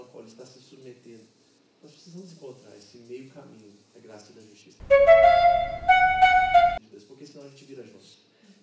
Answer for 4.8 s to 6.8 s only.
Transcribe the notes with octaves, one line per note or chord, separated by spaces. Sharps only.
C#5
E5
F5
F#5
F#5
F5